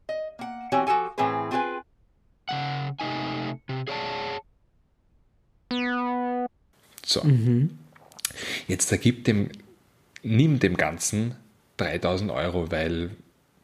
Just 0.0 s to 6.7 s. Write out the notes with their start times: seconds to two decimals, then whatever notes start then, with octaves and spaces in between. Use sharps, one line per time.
0.09 D#5
0.39 A#3 F#5
0.72 E3 C4 F#4 G4 C#5 G#5
0.87 F3 F#4 G4 A4 G#5
1.18 A2 E3 C4 G#4 B4
1.51 C4 F4 G#4 A4 B4 G#5
2.49 C#3 G#3 F#5
3.00 C3 A3 D#4 G#5
3.69 C3
3.88 G#4 C#5 D5 A5
5.71 B3